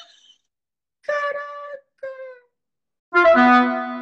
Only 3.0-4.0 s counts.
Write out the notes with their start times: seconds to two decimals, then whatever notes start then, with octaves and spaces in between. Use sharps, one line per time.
3.14 F4
3.25 E5
3.35 B3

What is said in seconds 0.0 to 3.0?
Caraca!